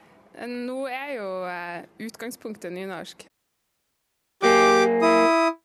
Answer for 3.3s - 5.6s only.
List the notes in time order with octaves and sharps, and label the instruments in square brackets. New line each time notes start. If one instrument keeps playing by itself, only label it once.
[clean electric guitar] F#3 A#3 G#4 [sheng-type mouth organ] G4 D6
[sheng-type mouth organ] E4 D#6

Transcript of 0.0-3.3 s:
Nå er jo utgangspunktet nynorsk.